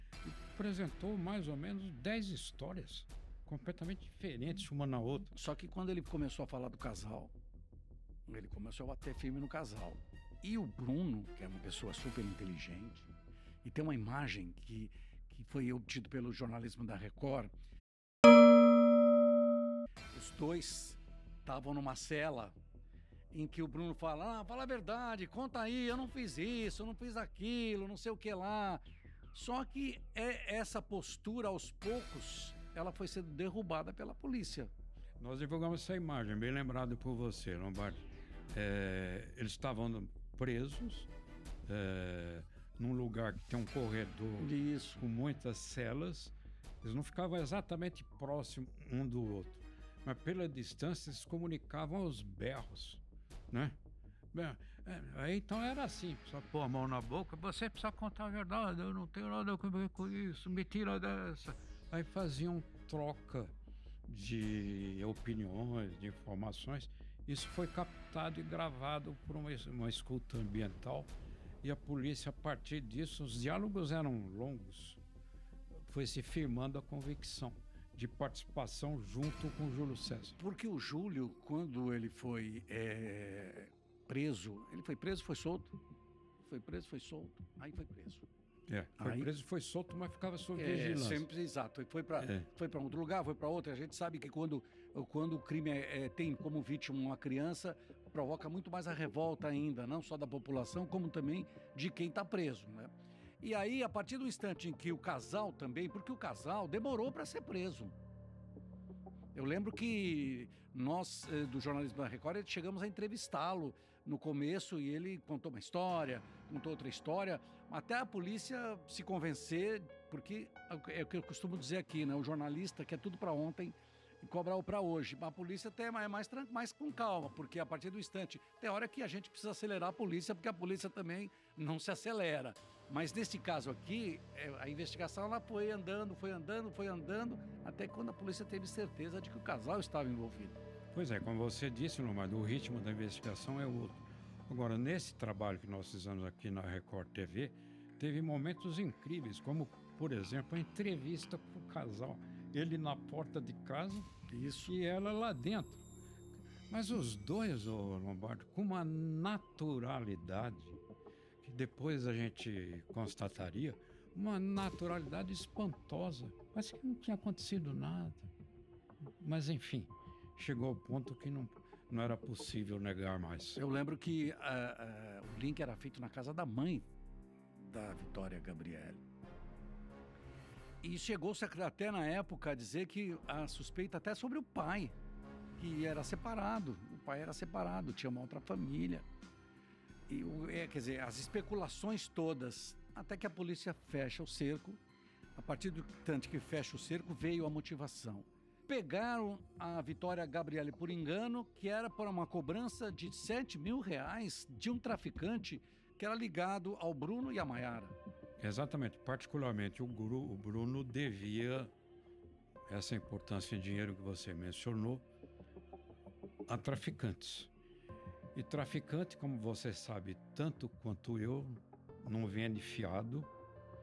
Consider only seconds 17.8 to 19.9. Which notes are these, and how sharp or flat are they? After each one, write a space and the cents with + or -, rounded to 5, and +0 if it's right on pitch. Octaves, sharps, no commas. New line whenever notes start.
A#3 +30 D5 +0 D#6 +25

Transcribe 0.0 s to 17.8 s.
Ele apresentou mais ou menos dez histórias completamente diferentes uma na outra. Só que quando ele começou a falar do casal, ele começou a bater firme no casal. E o Bruno, que é uma pessoa super inteligente, e tem uma imagem que que foi obtido pelo jornalismo da Record,